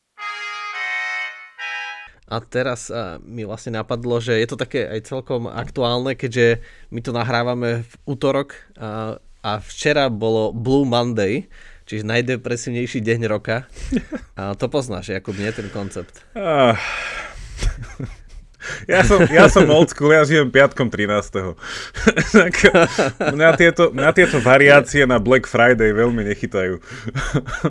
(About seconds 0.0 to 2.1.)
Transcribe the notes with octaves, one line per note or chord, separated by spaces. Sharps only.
A#3 G#4
D4 F#4 A4 C5 D#5 F#5
E4 B4 E5 G5 G#5 A#5